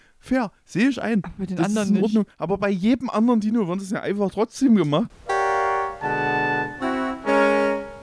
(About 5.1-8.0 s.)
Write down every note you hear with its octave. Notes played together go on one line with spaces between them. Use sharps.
G4 A#4 C#5 D5 F5 F#5
B2 D3 G#3 F#5 A5
C4 E4 F#4
G#3 C#4 A#4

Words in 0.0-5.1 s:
fair, sehe ich ein. Mit den das anderen ist in nicht. Ordnung. Aber bei jedem anderen Dino wird das ja einfach trotzdem gemacht.